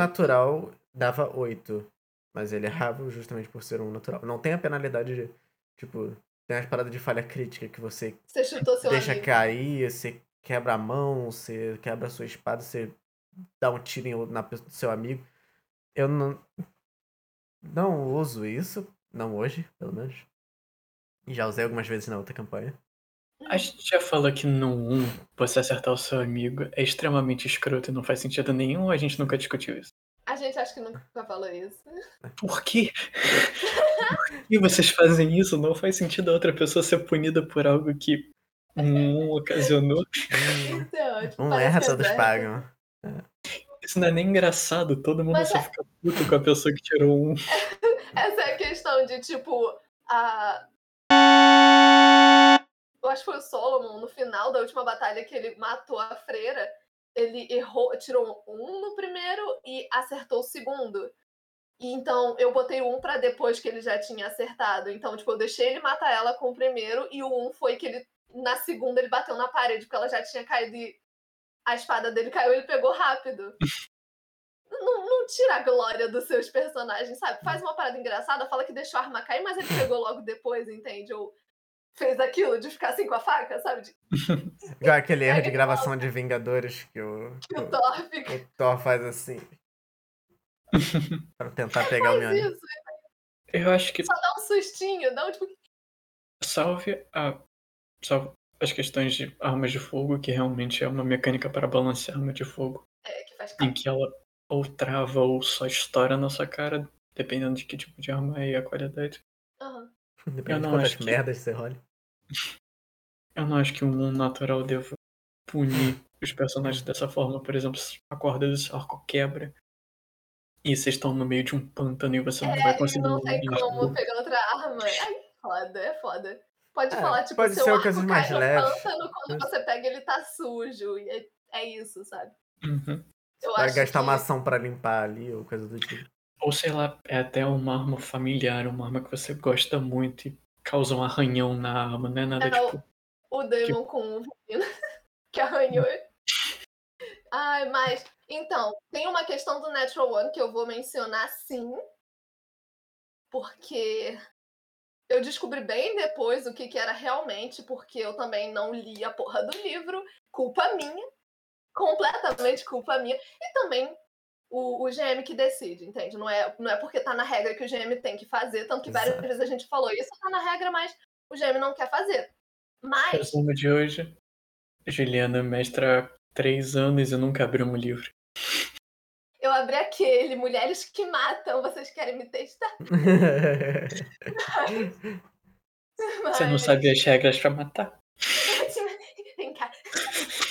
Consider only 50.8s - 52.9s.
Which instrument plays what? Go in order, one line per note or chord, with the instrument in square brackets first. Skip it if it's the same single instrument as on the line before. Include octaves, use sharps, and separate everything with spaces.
[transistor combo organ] C#4 F#5 A5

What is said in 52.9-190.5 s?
eu acho que foi o Solomon, no final da última batalha que ele matou a freira, ele errou, tirou um no primeiro e acertou o segundo. E então eu botei um pra depois que ele já tinha acertado. Então, tipo, eu deixei ele matar ela com o primeiro e o um foi que ele, na segunda, ele bateu na parede, porque ela já tinha caído e a espada dele caiu e ele pegou rápido. Não, não tira a glória dos seus personagens, sabe? Faz uma parada engraçada, fala que deixou a arma cair, mas ele pegou logo depois, entende? Ou fez aquilo de ficar assim com a faca, sabe? De, Igual aquele erro de gravação de Vingadores que o, que o Thor fica. o Thor faz assim. pra tentar pegar o Faz Mjolnir. isso, Eu acho que só dá um sustinho, dá um tipo. salve a. Salve as questões de armas de fogo, que realmente é uma mecânica para balancear arma de fogo, É, que faz em que ela ou trava ou só estoura na sua cara, dependendo de que tipo de arma é e a qualidade. Aham. Depende Eu de não quantas acho que- merdas você rola. Eu não acho que um natural deva punir os personagens dessa forma. Por exemplo, se a corda do arco quebra e vocês estão no meio de um pântano e você não vai conseguir. não tem como pegar outra arma. Ai, foda, é foda. Pode É, falar, tipo, pode seu ser arco cai mais no leves. pântano, quando você pega ele tá sujo. E é, é isso, sabe? Uhum. Eu Vai acho gastar que... uma ação pra limpar ali ou coisa do tipo. Ou sei lá, é até uma arma familiar, uma arma que você gosta muito e causa um arranhão na arma, não é nada É, tipo. o Demon com o menino que arranhou. Ai, mas. Então, tem uma questão do Natural One que eu vou mencionar sim. Porque eu descobri bem depois o que, que era realmente, porque eu também não li a porra do livro. Culpa minha. Completamente culpa minha. E também o, o GM que decide, entende? Não é, não é porque tá na regra que o GM tem que fazer, tanto que várias Exato. vezes a gente falou isso tá na regra, mas o GM não quer fazer. Mas Resumo de hoje: Juliana mestra três anos e nunca abriu um livro. Eu abri aquele, Mulheres que Matam, vocês querem me testar? Você não sabe as regras pra matar. Vem cá.